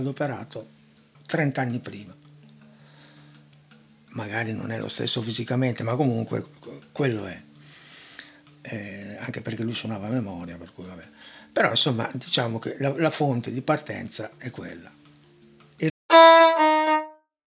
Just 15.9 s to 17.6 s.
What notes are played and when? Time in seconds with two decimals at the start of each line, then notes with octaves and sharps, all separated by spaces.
16.11 E4
16.57 D#4